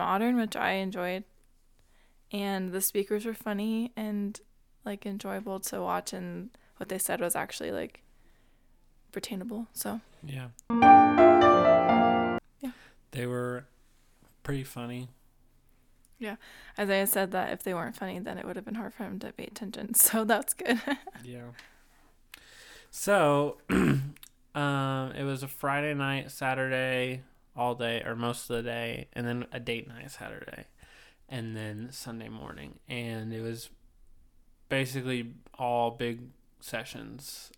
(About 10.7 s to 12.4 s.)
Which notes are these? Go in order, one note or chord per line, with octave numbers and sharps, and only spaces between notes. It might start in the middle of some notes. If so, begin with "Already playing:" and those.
Already playing: A#3
D4 G5
F4 E5
D5
F3
E5
A#3 F5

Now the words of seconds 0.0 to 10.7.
modern which I enjoyed and the speakers were funny and like enjoyable to watch and what they said was actually like retainable. so Yeah.